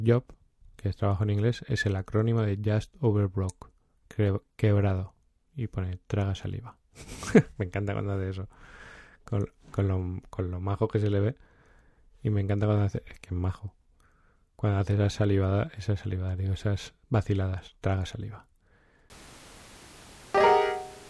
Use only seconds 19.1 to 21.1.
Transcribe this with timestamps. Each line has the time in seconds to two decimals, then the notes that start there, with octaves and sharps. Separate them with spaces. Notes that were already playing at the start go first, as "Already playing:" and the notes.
20.34 G4
20.37 D#5
20.40 G#4
20.43 A#4
20.46 F#5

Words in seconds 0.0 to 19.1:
Job, que es trabajo en inglés, es el acrónimo de Just Over Broke, quebrado. Y pone, traga saliva. me encanta cuando hace eso. Con, con, lo, con lo majo que se le ve. Y me encanta cuando hace, es que es majo cuando haces esa salivada, esa salivada, digo, esas vaciladas, traga saliva.